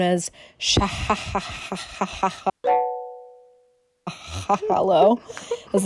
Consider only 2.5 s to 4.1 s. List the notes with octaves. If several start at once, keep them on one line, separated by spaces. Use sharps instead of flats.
B4 C#5 F#5 A5